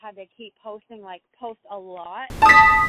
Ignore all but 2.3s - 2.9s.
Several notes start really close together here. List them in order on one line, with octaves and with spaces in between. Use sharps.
A5 D#6 B6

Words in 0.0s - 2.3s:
had to keep posting, like post a lot.